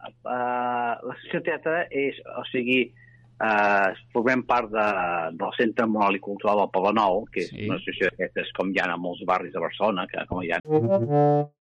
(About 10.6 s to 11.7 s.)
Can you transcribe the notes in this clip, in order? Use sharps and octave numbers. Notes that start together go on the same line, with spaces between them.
D#3
A#2
G3
A#2
D3